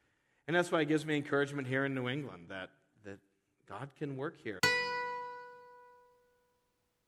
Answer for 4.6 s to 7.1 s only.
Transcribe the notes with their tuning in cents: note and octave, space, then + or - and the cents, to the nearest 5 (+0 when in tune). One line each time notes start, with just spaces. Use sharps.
B4 -10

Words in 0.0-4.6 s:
And that's why it gives me encouragement here in New England that, that God can work here.